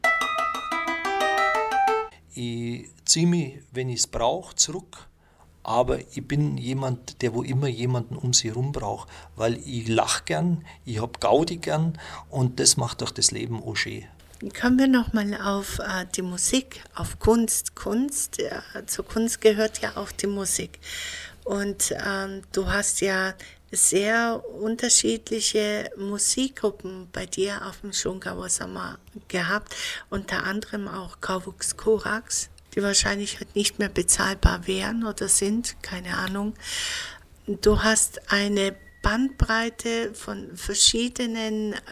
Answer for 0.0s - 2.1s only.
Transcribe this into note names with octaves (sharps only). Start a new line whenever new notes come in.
E5
D#6
E5
D#6
E4
E4
G4
D#5
E5
A4
G5
A4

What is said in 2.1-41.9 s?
Ich ziehe mich, wenn ich es brauche, zurück. Aber ich bin jemand, der wo immer jemanden um sich herum braucht, weil ich lache gern, ich habe Gaudi gern und das macht doch das Leben auch schön. Kommen wir nochmal auf äh, die Musik, auf Kunst. Kunst, äh, zur Kunst gehört ja auch die Musik. Und ähm, du hast ja sehr unterschiedliche Musikgruppen bei dir auf dem Schongauer Sommer gehabt, unter anderem auch Kauwuchs Korax, die wahrscheinlich heute nicht mehr bezahlbar wären oder sind, keine Ahnung. Du hast eine Bandbreite von verschiedenen